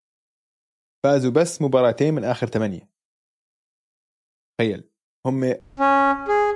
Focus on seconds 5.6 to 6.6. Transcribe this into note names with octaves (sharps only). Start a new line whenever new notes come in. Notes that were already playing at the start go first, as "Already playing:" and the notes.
C#4
G#4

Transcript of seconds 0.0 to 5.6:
فازوا بس مباراتين من آخر ثمانية. تخيل. هم